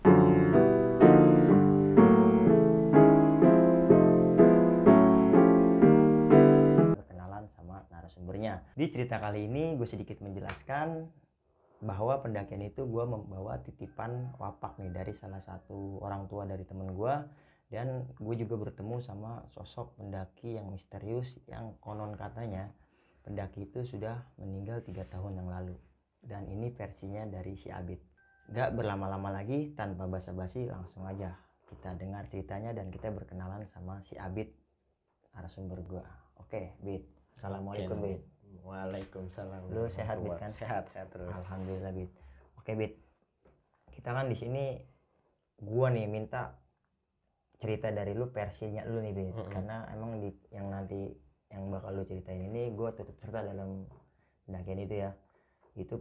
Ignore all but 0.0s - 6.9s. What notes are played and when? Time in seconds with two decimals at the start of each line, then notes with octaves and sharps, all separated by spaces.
0.05 F#2 D3 F3
0.53 B2 G3 B3 E4
1.00 D3 F3 A#3 D#4 F#4
1.48 G2 D3 G3
1.97 A2 F#3 A#3
2.45 C#3 E3 A3
2.93 D#3 G#3 C#4 E4 G#4
3.42 F3 G#3 C4 E4
3.89 C3 F3 A3 C4 D#4
4.38 F3 G#3 B3 E4
4.86 A2 F#3 A3 C#4 E4
5.33 F3 A3 C#4 E4 G4
5.82 D#3 G3 A#3
6.30 D3 G3 B3 E4
6.78 E3 G#3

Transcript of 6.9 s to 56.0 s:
berkenalan sama narasumbernya. Di cerita kali ini gue sedikit menjelaskan bahwa pendakian itu gue membawa titipan wapak nih dari salah satu orang tua dari temen gue dan gue juga bertemu sama sosok pendaki yang misterius yang konon katanya pendaki itu sudah meninggal tiga tahun yang lalu dan ini versinya dari si Abid gak berlama-lama lagi tanpa basa-basi langsung aja kita dengar ceritanya dan kita berkenalan sama si Abid narasumber gue oke Bid Assalamualaikum Bid Waalaikumsalam. Lu sehat, Bit, kan? Sehat, sehat terus. Alhamdulillah Bit. Oke Bit. Kita kan di sini gua nih minta cerita dari lu versinya lu nih Bit. Mm-mm. Karena emang di yang nanti yang bakal lu ceritain ini gua turut serta dalam pendakian itu ya. Itu